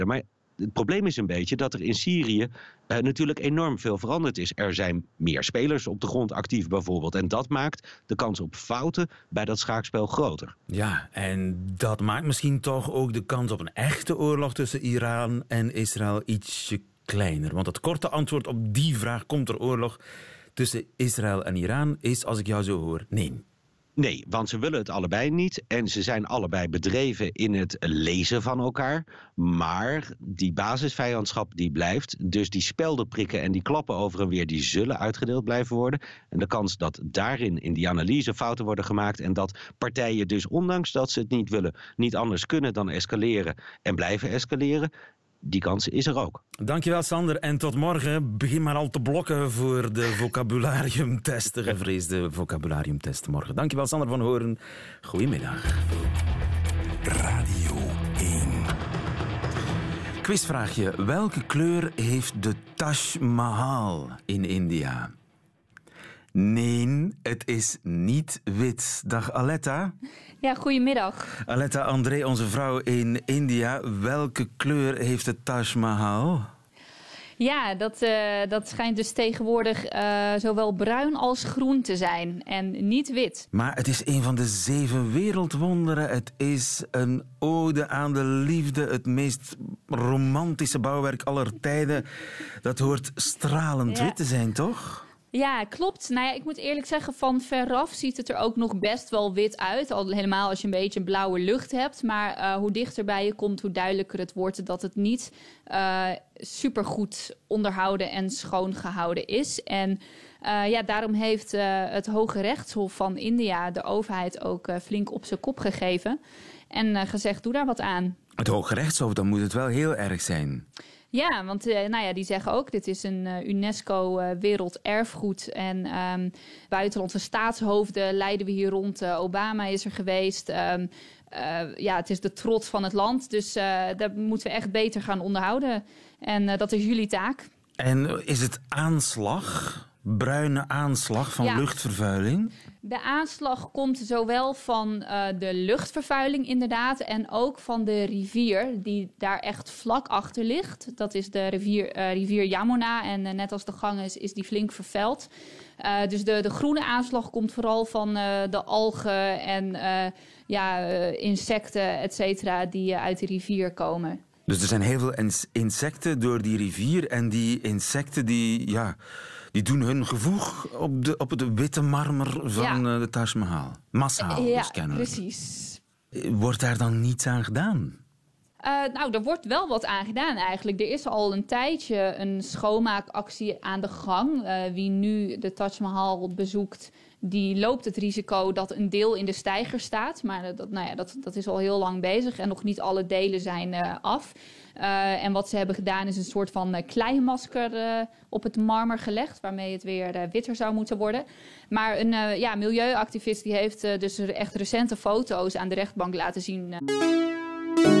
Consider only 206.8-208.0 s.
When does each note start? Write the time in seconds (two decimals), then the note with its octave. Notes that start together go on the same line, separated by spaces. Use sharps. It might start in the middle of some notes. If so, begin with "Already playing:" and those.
Already playing: C#3
206.88 G#4
207.01 E4
207.77 E4
207.84 D#3 G#3 F#4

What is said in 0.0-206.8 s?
Maar het probleem is een beetje dat er in Syrië uh, natuurlijk enorm veel veranderd is. Er zijn meer spelers op de grond actief bijvoorbeeld. En dat maakt de kans op fouten bij dat schaakspel groter. Ja, en dat maakt misschien toch ook de kans op een echte oorlog tussen Iran en Israël ietsje kleiner. Want het korte antwoord op die vraag, komt er oorlog tussen Israël en Iran, is als ik jou zo hoor, nee. Nee, want ze willen het allebei niet. En ze zijn allebei bedreven in het lezen van elkaar. Maar die basisvijandschap die blijft. Dus die speldenprikken en die klappen over en weer... die zullen uitgedeeld blijven worden. En de kans dat daarin in die analyse fouten worden gemaakt... en dat partijen dus ondanks dat ze het niet willen... niet anders kunnen dan escaleren en blijven escaleren die kans is er ook. Dankjewel Sander en tot morgen. Begin maar al te blokken voor de vocabulariumtest, de gevreesde vocabulariumtest morgen. Dankjewel Sander van Horen. Goedemiddag. Radio 1. Quizvraagje. Welke kleur heeft de Taj Mahal in India? Nee, het is niet wit. Dag Aletta. Ja, goedemiddag. Aletta André, onze vrouw in India. Welke kleur heeft het Taj Mahal? Ja, dat, uh, dat schijnt dus tegenwoordig uh, zowel bruin als groen te zijn en niet wit. Maar het is een van de zeven wereldwonderen. Het is een ode aan de liefde, het meest romantische bouwwerk aller tijden. Dat hoort stralend ja. wit te zijn, toch? Ja, klopt. Nou ja, ik moet eerlijk zeggen, van veraf ziet het er ook nog best wel wit uit. Al helemaal als je een beetje een blauwe lucht hebt. Maar uh, hoe dichterbij je komt, hoe duidelijker het wordt dat het niet uh, supergoed onderhouden en schoon gehouden is. En uh, ja, daarom heeft het Hoge Rechtshof van India de overheid ook flink op zijn kop gegeven. En gezegd, doe daar wat aan. Het Hoge Rechtshof, dan moet het wel heel erg zijn. Ja, want uh, nou ja, die zeggen ook, dit is een uh, UNESCO uh, werelderfgoed. En um, buitenlandse staatshoofden leiden we hier rond. Obama is er geweest. Um, ja, het is de trots van het land. Dus dat moeten we echt beter gaan onderhouden. En dat is jullie taak. En is het aanslag? bruine aanslag van ja. luchtvervuiling? De aanslag komt zowel van uh, de luchtvervuiling inderdaad en ook van de rivier die daar echt vlak achter ligt. Dat is de rivier, uh, rivier Yamuna en uh, net als de gang is, is die flink vervuild. dus de, de groene aanslag komt vooral van de algen en ja, insecten, et cetera, die uit de rivier komen. Dus er zijn heel veel insecten door die rivier en die insecten die, ja, die doen hun gevoeg op de, op de witte marmer van ja. de Taj Mahal. Massaal, ja, dus kennelijk. precies. Wordt daar dan niets aan gedaan? Uh, nou, er wordt wel wat aan gedaan eigenlijk. Er is al een tijdje een schoonmaakactie aan de gang. Uh, wie nu de Taj Mahal bezoekt, die loopt het risico dat een deel in de steiger staat. Maar dat, nou ja, dat, dat is al heel lang bezig en nog niet alle delen zijn uh, af. Uh, en wat ze hebben gedaan is een soort van uh, kleimasker uh, op het marmer gelegd, waarmee het weer witter zou moeten worden. Maar een ja, milieuactivist die heeft dus echt recente foto's aan de rechtbank laten zien,